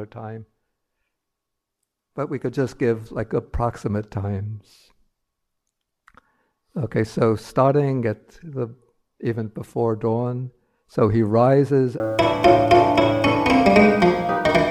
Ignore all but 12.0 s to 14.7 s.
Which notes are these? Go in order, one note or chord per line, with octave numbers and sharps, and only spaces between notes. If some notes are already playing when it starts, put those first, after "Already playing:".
Already playing: A2
E3 A3 D4 E4
A2 F4
E3 A3 D4 F4
A2 E4
E3 A3 C#4 D4
B3
A#3 C4
G3
G#3 D#4 G4 B4
F3 A#3
D#4 G4 B4
D#3
E3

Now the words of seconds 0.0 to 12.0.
time. But we could just give like approximate times. Okay, so starting at the even before dawn, so he rises